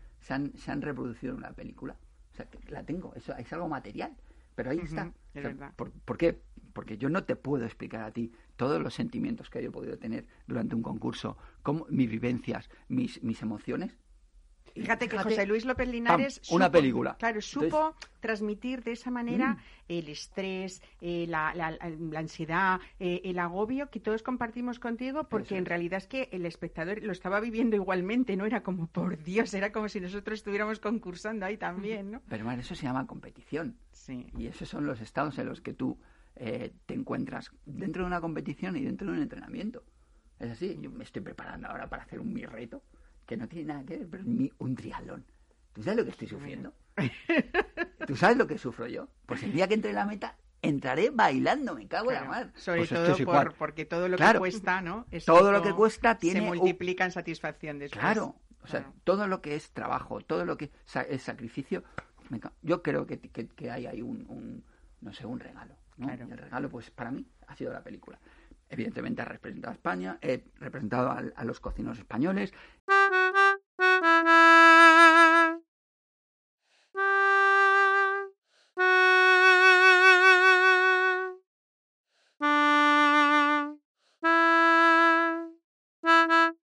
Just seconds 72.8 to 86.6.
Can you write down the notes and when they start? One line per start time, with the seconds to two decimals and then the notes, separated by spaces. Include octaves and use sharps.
72.90 G4
73.12 F#4
73.34 G4
73.81 F#4
74.03 E4
74.25 E4
76.98 G4
78.79 F#4
82.43 D4
84.25 E4
86.06 E4
86.29 E4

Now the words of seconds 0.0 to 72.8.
se han, se han reproducido en una película. O sea, que la tengo, eso es algo material. Pero ahí está. por, qué? Porque yo no te puedo explicar a ti todos los sentimientos que yo he podido tener durante un concurso, cómo, mis vivencias, mis, mis emociones, Fíjate que José Luis López Linares. una película. Claro, supo transmitir de esa manera mm. el estrés, eh, la, la, ansiedad, eh, el agobio que todos compartimos contigo, porque en realidad es que el espectador lo estaba viviendo igualmente, no era como por Dios, era como si nosotros estuviéramos concursando ahí también, ¿no? Pero bueno, eso se llama competición. Sí. Y esos son los estados en los que tú eh, te encuentras dentro de una competición y dentro de un entrenamiento. Es así, yo me estoy preparando ahora para hacer un mi reto que no tiene nada que ver, pero ni un triatlón. ¿Tú sabes lo que estoy sufriendo? ¿Tú sabes lo que sufro yo? Pues el día que entre en la meta, entraré bailando, me cago en la mar. Sobre pues todo porque todo lo que cuesta, ¿no? todo lo que cuesta tiene... Se multiplica en satisfacción después. Claro, o sea, todo lo que es trabajo, todo lo que es sacrificio, yo creo que, que, hay ahí un, no sé, un regalo. ¿no? el regalo, pues para mí, ha sido la película. Evidentemente ha representado a España, he representado a los cocineros españoles,